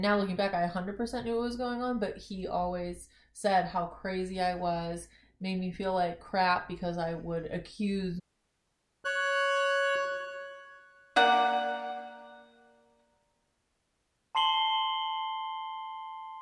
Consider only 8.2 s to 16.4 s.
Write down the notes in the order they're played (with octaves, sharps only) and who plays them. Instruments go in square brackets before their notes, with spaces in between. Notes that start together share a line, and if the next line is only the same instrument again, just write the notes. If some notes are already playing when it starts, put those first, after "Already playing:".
[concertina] C#5 F#6
[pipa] A#3 D5 F#5
[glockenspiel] A5 C6 C7 F#7 G7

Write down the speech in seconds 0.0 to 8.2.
now looking back, I 100% knew what was going on. But he always said how crazy I was, made me feel like crap because I would accuse